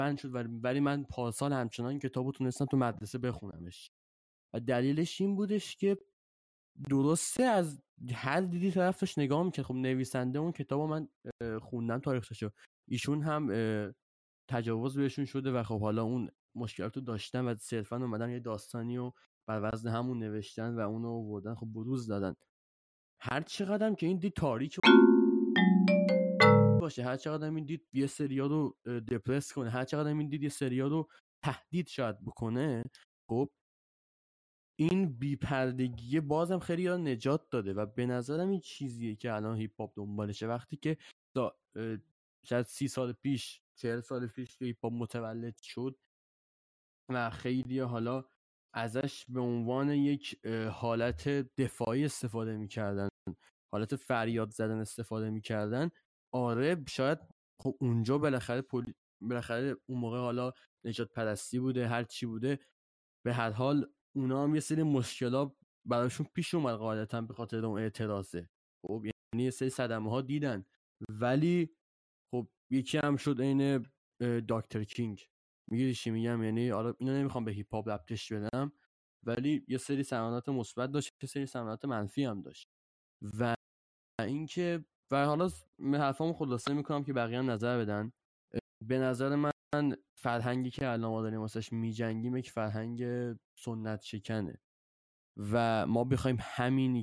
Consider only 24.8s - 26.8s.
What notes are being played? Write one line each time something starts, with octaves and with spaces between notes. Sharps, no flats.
A3 A#3 C4 C#4 F4 F#4
F#3 G#3
D5
C5
A2 D3 G#3 B4 A#5 E6